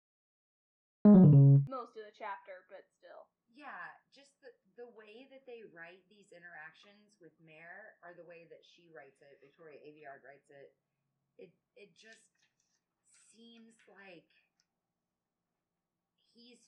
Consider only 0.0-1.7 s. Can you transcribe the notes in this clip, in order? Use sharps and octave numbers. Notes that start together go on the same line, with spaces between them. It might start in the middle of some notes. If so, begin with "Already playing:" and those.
G#3
F#3
D3
C#3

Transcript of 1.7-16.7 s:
most of the chapter, but still. Yeah, just the the way that they write these interactions with Mare, or the way that she writes it, Victoria Aveyard writes it, it it just seems like he's